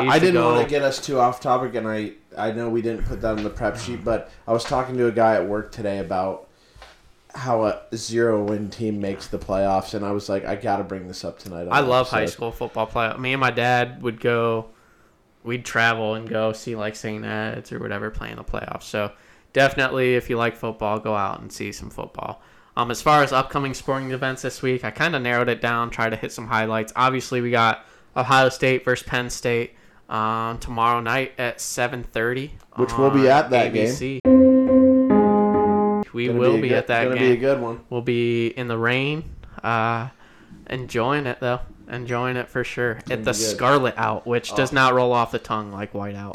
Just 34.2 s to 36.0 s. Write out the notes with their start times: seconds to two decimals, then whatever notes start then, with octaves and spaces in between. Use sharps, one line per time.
34.25 C4
34.67 C4
35.10 G#3
35.54 G#3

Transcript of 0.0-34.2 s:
used I didn't go- want to get us too off topic, and I I know we didn't put that on the prep sheet, but I was talking to a guy at work today about how a zero win team makes the playoffs, and I was like, I got to bring this up tonight. I love high school football playoff. Me and my dad would go. We'd travel and go see like St. Ed's or whatever playing the playoffs. So definitely, if you like football, go out and see some football. Um, as far as upcoming sporting events this week, I kind of narrowed it down, tried to hit some highlights. Obviously, we got Ohio State versus Penn State um, tomorrow night at 7:30. Which we'll be at that ABC.